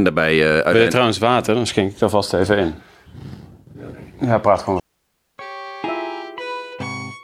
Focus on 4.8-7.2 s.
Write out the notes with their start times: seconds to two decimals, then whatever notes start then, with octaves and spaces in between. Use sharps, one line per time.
5.39 G4 C#5
5.84 E4 F4 G#4 E5 G#5 A#5
6.38 B4 B5
6.80 G#2 C3 C#6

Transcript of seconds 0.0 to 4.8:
daarbij... Wil je trouwens water? Dan schenk ik daar vast even in. Ja, praat gewoon